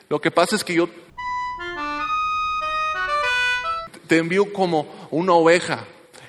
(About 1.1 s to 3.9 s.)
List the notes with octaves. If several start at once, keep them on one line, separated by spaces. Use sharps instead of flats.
B5
F4
D4
D#6
D#5
F#4
D5
B4
E5